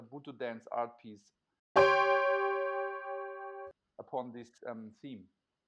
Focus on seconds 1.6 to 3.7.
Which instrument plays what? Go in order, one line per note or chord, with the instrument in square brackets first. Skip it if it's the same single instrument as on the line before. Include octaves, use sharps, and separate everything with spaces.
[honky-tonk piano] G4 C#5 G5 C6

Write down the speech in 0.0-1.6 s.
Buto dance art piece,